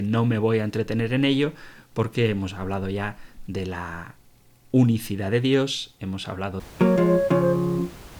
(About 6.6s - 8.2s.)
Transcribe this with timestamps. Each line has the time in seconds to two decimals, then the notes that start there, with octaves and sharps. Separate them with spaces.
6.81 F#3 A#3 C#5
6.98 F3 G#3
7.06 C#5
7.30 C#3 F3 C#5
7.41 C5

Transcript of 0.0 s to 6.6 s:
no me voy a entretener en ello porque hemos hablado ya de la unicidad de Dios, hemos hablado